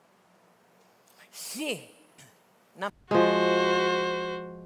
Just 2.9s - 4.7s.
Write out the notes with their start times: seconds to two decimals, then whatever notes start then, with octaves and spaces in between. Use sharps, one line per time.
3.11 F3 G#3 F#4 C5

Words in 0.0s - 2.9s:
se na